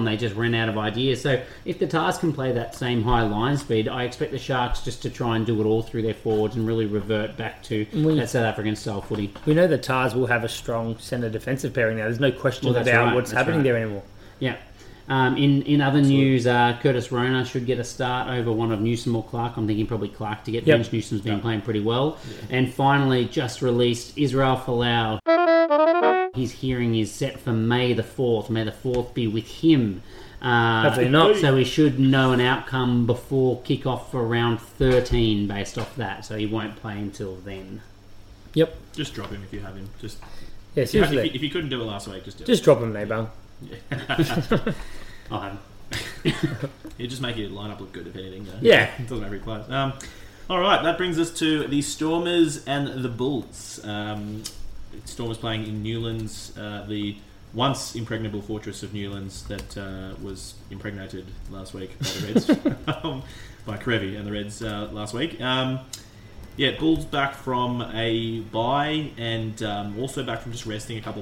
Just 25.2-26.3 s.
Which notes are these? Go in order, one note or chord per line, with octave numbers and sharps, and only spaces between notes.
E4
F4
E4
D4
D#4
E4
F4
A#3 D#4 F#4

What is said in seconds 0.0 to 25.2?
They just ran out of ideas. So if the Tars can play that same high line speed, I expect the Sharks just to try and do it all through their forwards and really revert back to We- that South African style footy. We know the Tars will have a strong centre defensive pairing now. There's no question Well, about right, what's happening right. there anymore. Yeah. Um, in in other news, uh, Curtis Rona should get a start over one of Newsome or Clark. I'm thinking probably Clark to get Yep. benched. Newsome's been playing pretty well. And finally, just released Israel Folau.